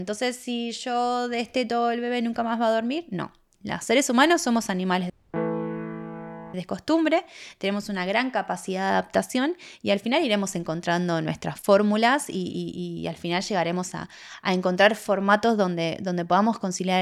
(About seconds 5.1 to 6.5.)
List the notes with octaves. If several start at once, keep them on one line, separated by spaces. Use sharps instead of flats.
E3 A3 B4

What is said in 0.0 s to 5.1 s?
entonces si yo todo el bebé nunca más va a dormir? No. Los seres humanos somos animales